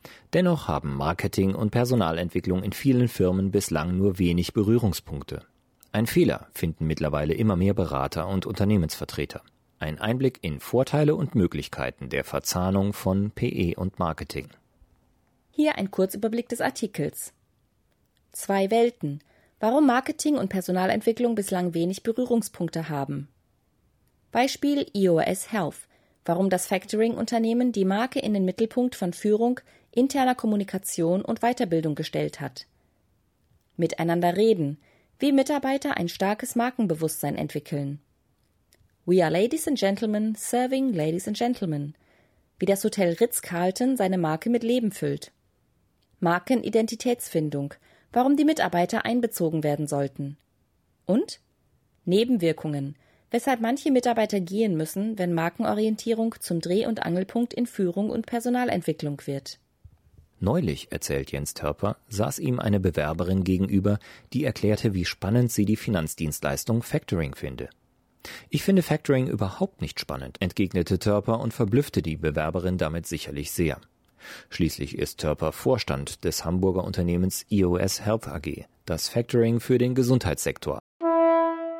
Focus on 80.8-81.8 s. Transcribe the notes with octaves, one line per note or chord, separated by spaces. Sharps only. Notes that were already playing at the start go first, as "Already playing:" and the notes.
E4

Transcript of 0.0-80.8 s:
Dennoch haben Marketing und Personalentwicklung in vielen Firmen bislang nur wenig Berührungspunkte. Ein Fehler finden mittlerweile immer mehr Berater und Unternehmensvertreter. Ein Einblick in Vorteile und Möglichkeiten der Verzahnung von PE und Marketing. Hier ein Kurzüberblick des Artikels. Zwei Welten. Warum Marketing und Personalentwicklung bislang wenig Berührungspunkte haben. Beispiel EOS Health, warum das Factoring-Unternehmen die Marke in den Mittelpunkt von Führung, interner Kommunikation und Weiterbildung gestellt hat. Miteinander reden, wie Mitarbeiter ein starkes Markenbewusstsein entwickeln. We are Ladies and Gentlemen serving Ladies and Gentlemen, wie das Hotel Ritz-Carlton seine Marke mit Leben füllt. Markenidentitätsfindung, warum die Mitarbeiter einbezogen werden sollten. Und Nebenwirkungen, weshalb manche Mitarbeiter gehen müssen, wenn Markenorientierung zum Dreh- und Angelpunkt in Führung und Personalentwicklung wird. Neulich, erzählt Jens Törper, saß ihm eine Bewerberin gegenüber, die erklärte, wie spannend sie die Finanzdienstleistung Factoring finde. Ich finde Factoring überhaupt nicht spannend, entgegnete Törper und verblüffte die Bewerberin damit sicherlich sehr. Schließlich ist Törper Vorstand des Hamburger Unternehmens EOS Health AG, das Factoring für den Gesundheitssektor